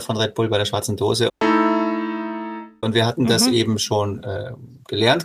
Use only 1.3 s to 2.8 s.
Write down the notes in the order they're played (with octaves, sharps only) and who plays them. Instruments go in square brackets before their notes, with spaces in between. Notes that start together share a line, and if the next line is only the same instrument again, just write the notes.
[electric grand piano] A3 D#4 E4 A4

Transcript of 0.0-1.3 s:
von Red Bull bei der Schwarzen Dose